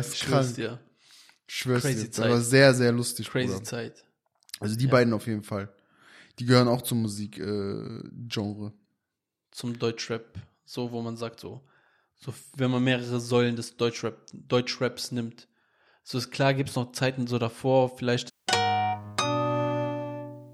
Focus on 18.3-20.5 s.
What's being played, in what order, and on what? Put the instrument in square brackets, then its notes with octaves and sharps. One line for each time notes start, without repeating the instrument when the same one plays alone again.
[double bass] G#2 [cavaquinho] A#4 F#5
[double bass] B2 D4 [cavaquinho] D#6